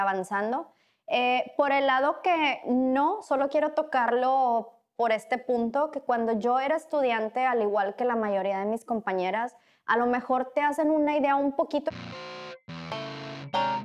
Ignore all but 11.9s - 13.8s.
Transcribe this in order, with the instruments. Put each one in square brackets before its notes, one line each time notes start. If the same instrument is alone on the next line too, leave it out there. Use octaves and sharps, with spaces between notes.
[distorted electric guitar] F2 A#2
F#4 C5
E2
[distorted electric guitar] C#3 E4 [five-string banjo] A3
[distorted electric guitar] C3 G#3 [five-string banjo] C#4 D4 G5 [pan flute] A#5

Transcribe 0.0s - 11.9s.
avanzando. Eh, por el lado que no, solo quiero tocarlo por este punto, que cuando yo era estudiante, al igual que la mayoría de mis compañeras, a lo mejor te hacen una idea un poquito